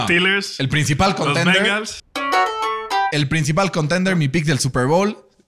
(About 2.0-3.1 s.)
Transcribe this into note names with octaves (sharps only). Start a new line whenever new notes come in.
C#4 D5
F#4 A#4 C#5 E5
A4
A3 C#6
G4 B5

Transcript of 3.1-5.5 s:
el principal contender, mi pick del Super Bowl,